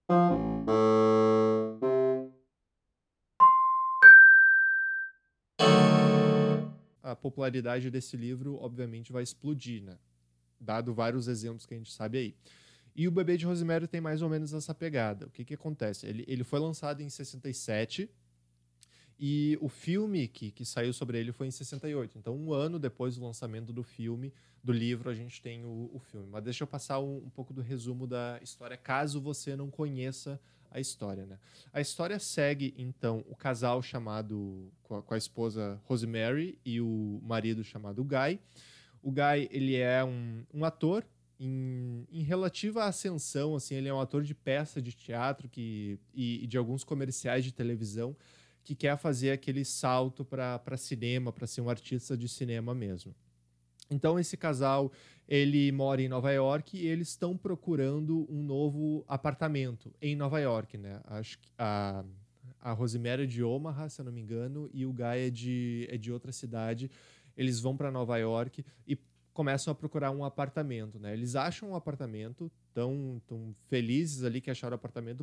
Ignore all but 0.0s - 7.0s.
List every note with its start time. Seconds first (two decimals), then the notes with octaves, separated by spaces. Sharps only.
0.09 F3
0.30 A1
0.68 A2
1.82 C3
3.40 C6
4.03 G6
5.59 D3 D#3 F#3 A3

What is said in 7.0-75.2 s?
a popularidade desse livro, obviamente, vai explodir, né? Dado vários exemplos que a gente sabe aí. E o Bebê de Rosemary tem mais ou menos essa pegada. O que, que acontece? Ele, ele foi lançado em 67 e o filme que, que saiu sobre ele foi em 68. Então, um ano depois do lançamento do filme, do livro, a gente tem o, o filme. Mas deixa eu passar um, um pouco do resumo da história, caso você não conheça a história, né? A história segue, então, o casal chamado, com a, com a esposa Rosemary e o marido chamado Guy. O Guy, ele é um, um ator em, em, relativa ascensão, assim, ele é um ator de peça de teatro que, e, e de alguns comerciais de televisão que quer fazer aquele salto para cinema, para ser um artista de cinema mesmo. Então esse casal, ele mora em Nova York e eles estão procurando um novo apartamento em Nova York, né? Acho que a, a Rosemary é de Omaha, se eu não me engano, e o Guy é de, é de outra cidade. Eles vão para Nova York e começam a procurar um apartamento, né? Eles acham um apartamento, tão, tão felizes ali que acharam o apartamento,